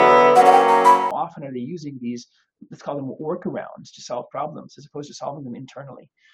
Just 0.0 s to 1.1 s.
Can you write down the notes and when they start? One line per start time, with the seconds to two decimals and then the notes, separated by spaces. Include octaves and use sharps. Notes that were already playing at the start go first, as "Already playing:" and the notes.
Already playing: E2 D3 F#3 B3 E4
0.35 F#3 A#3 C#4 F#5
0.46 F#5
0.52 G5
0.68 A#5
0.85 B5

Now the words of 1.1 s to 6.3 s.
often are they using these let's call them workarounds to solve problems as opposed to solving them internally.